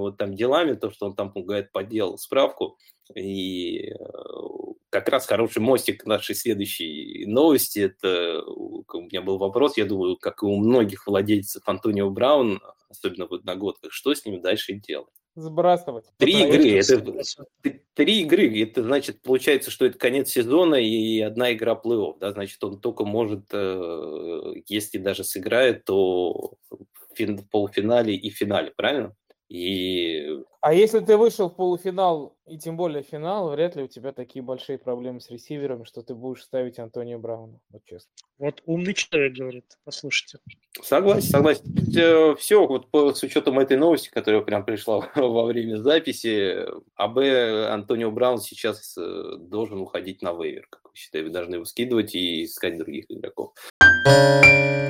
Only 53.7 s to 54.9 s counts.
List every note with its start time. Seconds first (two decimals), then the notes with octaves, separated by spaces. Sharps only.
53.81 G6
54.06 C#3 D4
54.43 D7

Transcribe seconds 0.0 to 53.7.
вот там делами, то, что он там, говорит, подделал справку, и э, как раз хороший мостик к нашей следующей новости. Это у у меня был вопрос, я думаю, как и у многих владельцев Антонио Браун, особенно в одногодках, что с ним дальше делать? Сбрасывать. Три игры, это Три игры, это значит, получается, что это конец сезона и одна игра плей-офф, да, значит, он только может, э, если даже сыграет, то в полуфинале и финале, правильно? И А если ты вышел в полуфинал и тем более финал, вряд ли у тебя такие большие проблемы с ресиверами, что ты будешь ставить Антонио Брауна. Вот честно. Вот умный человек говорит, послушайте. согласен, согласен. Все, вот с учетом этой новости, которая прям пришла во время записи, АБ Антонио Браун сейчас э, должен уходить на вейвер, как вы считаете, вы должны его скидывать и искать других игроков.